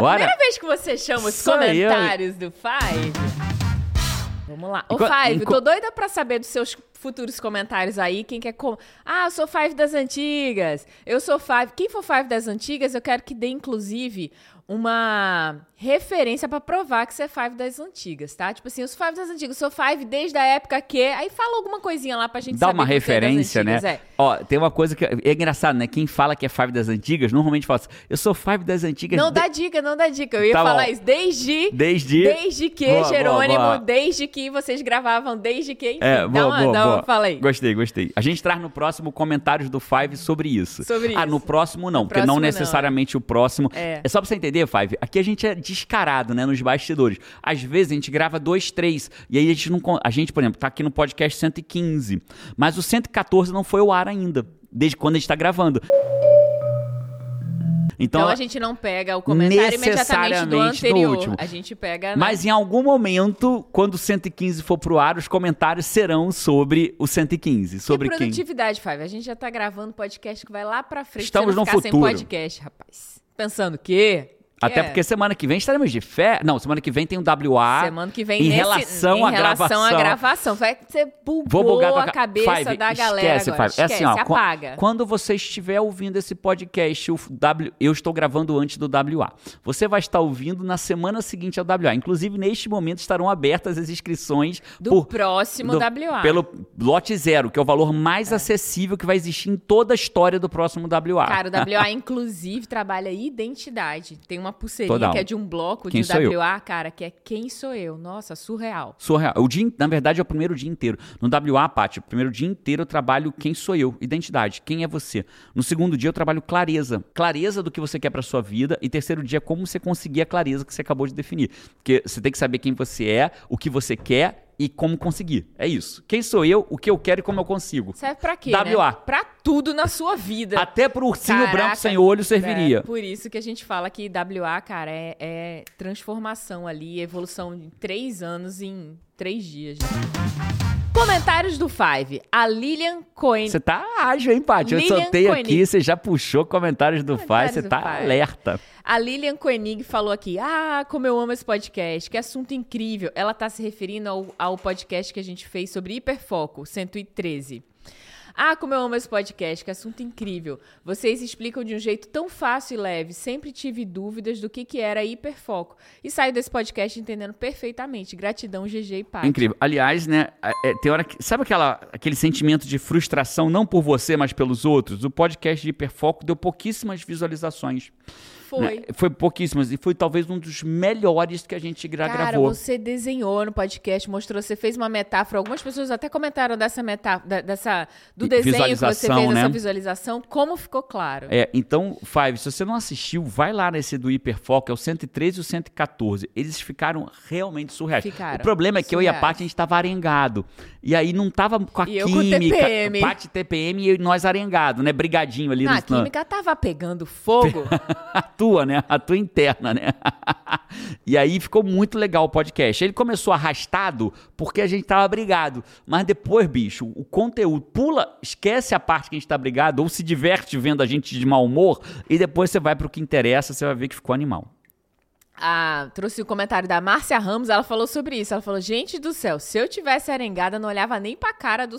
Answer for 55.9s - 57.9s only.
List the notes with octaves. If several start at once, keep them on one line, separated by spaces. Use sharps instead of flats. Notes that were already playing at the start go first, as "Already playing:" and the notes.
Already playing: C#5
B2
B2 D5
B2
B2
B2
B2
B2
E3
E3